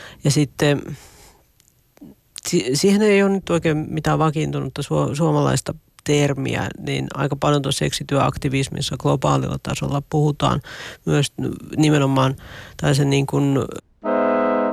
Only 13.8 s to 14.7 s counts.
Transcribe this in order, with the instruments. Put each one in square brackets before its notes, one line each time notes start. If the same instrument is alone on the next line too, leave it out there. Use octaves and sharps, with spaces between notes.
[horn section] G#3 B3 D#4 C5 E5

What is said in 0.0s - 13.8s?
Ja sitten siihen ei ole nyt oikein mitään vakiintunutta suomalaista termiä, niin aika paljon tuossa seksityöaktivismissa globaalilla tasolla puhutaan myös nimenomaan tällaisen niin kuin